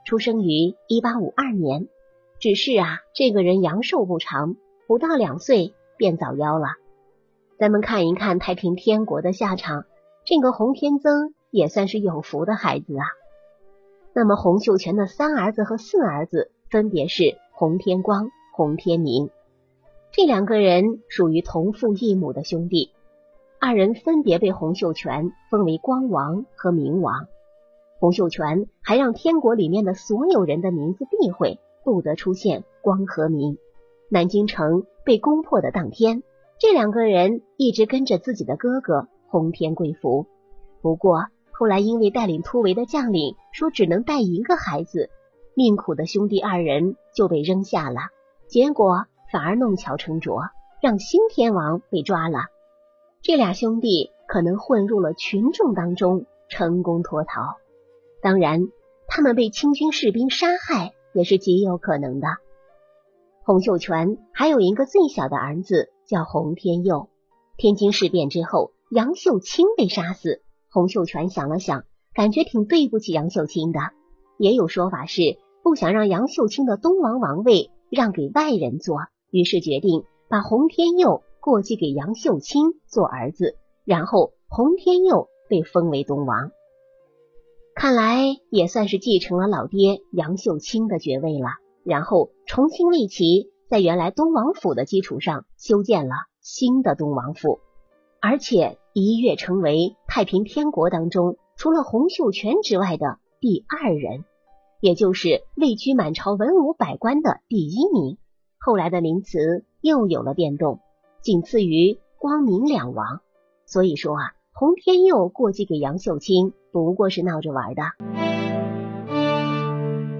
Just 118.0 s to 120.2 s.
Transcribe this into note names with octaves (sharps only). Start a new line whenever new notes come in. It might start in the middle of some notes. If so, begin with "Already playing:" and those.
Already playing: A2 E3 G3
E4 E5
D3 A3 D4 D5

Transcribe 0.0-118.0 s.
出生于一八五二年。只是啊，这个人阳寿不长，不到两岁便早夭了。咱们看一看太平天国的下场，这个洪天增也算是有福的孩子啊。那么洪秀全的三儿子和四儿子分别是洪天光、洪天明。这两个人属于同父异母的兄弟，二人分别被洪秀全封为光王和明王。洪秀全还让天国里面的所有人的名字避讳，不得出现光和明。南京城被攻破的当天，这两个人一直跟着自己的哥哥洪天贵福。不过后来因为带领突围的将领说只能带一个孩子，命苦的兄弟二人就被扔下了。结果。反而弄巧成拙，让新天王被抓了。这俩兄弟可能混入了群众当中，成功脱逃。当然，他们被清军士兵杀害也是极有可能的。洪秀全还有一个最小的儿子叫洪天佑。天津事变之后，杨秀清被杀死。洪秀全想了想，感觉挺对不起杨秀清的。也有说法是不想让杨秀清的东王王位让给外人做。于是决定把洪天佑过继给杨秀清做儿子，然后洪天佑被封为东王。看来也算是继承了老爹杨秀清的爵位了。然后重新立旗，在原来东王府的基础上修建了新的东王府，而且一跃成为太平天国当中除了洪秀全之外的第二人，也就是位居满朝文武百官的第一名。后来的名词又有了变动，仅次于光明两王。所以说啊，洪天佑过继给杨秀清不过是闹着玩的，